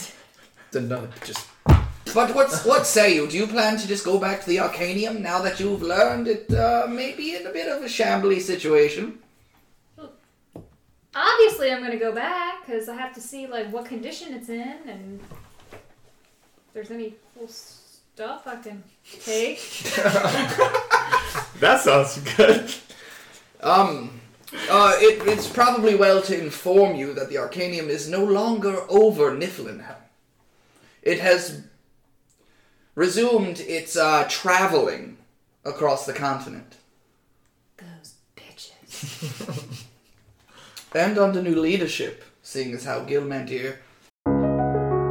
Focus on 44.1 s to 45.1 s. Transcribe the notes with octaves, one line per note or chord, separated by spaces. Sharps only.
C#2 C#3 G#3 B4
D#5
F#5
G#4
F#4